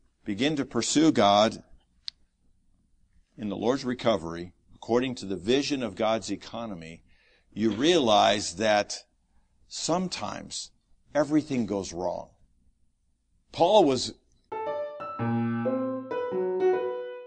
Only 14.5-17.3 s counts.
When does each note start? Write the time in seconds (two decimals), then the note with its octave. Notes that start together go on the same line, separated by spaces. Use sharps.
14.52 A4
14.66 D5
15.00 E6
15.19 A#2
15.65 C4
16.11 B4
16.31 F#3
16.60 F#4
16.73 B4